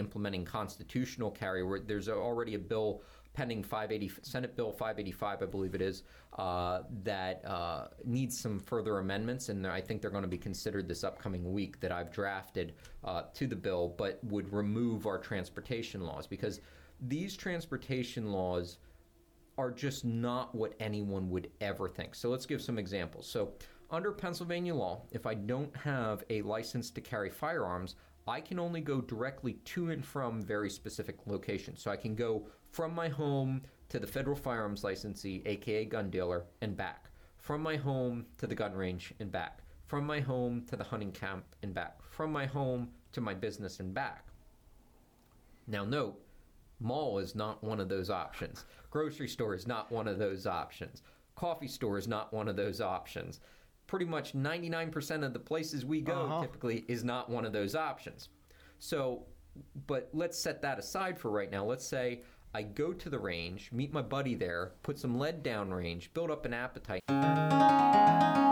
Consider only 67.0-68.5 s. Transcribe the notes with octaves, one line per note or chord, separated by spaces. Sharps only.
C#3
D#3
D#3
C#4
D#4
C#4
B3
G#3
E3
D#4
C#4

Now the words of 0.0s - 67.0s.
implementing constitutional carry. Where there's already a bill pending 580 Senate Bill 585, I believe it is, uh, that uh, needs some further amendments, and I think they're going to be considered this upcoming week that I've drafted uh, to the bill, but would remove our transportation laws because these transportation laws are just not what anyone would ever think. So let's give some examples. So under Pennsylvania law, if I don't have a license to carry firearms, I can only go directly to and from very specific locations. So I can go from my home to the federal firearms licensee, aka gun dealer, and back. From my home to the gun range and back. From my home to the hunting camp and back. From my home to my business and back. Now, note, mall is not one of those options. Grocery store is not one of those options. Coffee store is not one of those options pretty much 99% of the places we go uh-huh. typically is not one of those options. So, but let's set that aside for right now. Let's say I go to the range, meet my buddy there, put some lead down range, build up an appetite.